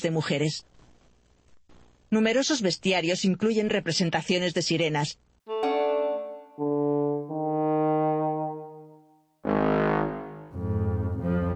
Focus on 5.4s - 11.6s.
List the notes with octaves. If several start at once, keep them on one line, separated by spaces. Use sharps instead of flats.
A3
C#4 D4 F#5
D3
D#3
G#1
F2 G#2
F2 F3